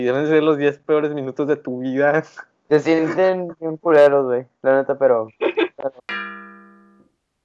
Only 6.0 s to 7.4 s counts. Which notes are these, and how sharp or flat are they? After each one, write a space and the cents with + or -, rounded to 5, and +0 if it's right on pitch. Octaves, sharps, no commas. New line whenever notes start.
G3 +35 F4 -45 A#4 +25